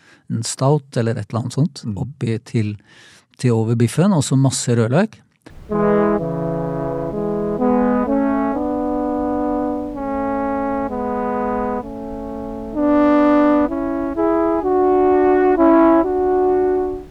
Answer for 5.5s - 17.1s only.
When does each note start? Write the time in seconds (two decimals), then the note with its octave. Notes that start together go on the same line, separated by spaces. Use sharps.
5.71 E3 G#3
6.18 C#3 E3
7.12 E3 G#3
7.59 G#3 B3
8.06 A3 C#4
8.53 B3 D4
9.94 A3 C#4
10.88 G#3 B3
11.82 A3 C#4
12.75 B3 D4
13.69 C#4 E4
14.16 E4 G#4
14.63 D4 F#4
15.57 C#4 E4
16.04 D4 F#4